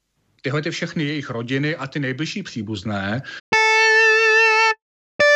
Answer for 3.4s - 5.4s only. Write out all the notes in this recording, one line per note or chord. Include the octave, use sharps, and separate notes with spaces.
A4
D5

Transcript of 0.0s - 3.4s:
tyhle ty všechny jejich rodiny a ty nejbližší příbuzné,